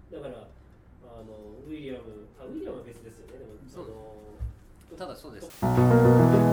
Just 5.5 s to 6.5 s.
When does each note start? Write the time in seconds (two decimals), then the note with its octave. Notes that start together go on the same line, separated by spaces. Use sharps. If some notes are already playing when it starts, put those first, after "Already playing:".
5.62 B1
5.77 B2
5.91 A#3
6.05 B2
6.19 E3
6.33 G#3